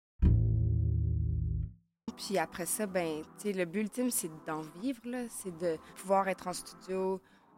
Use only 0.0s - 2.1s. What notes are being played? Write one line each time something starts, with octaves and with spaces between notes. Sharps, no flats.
A1 D#2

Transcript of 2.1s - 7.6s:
Puis après ça, ben, tu sais, le but ultime, c'est d'en vivre, là. C'est de pouvoir être en studio